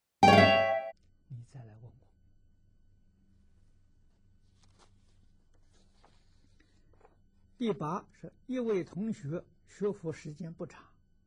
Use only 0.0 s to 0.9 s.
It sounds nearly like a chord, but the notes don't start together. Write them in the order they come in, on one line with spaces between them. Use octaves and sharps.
G5 C#5 F5 E5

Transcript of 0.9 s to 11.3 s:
你再来问我。第八是一位同学学佛时间不长，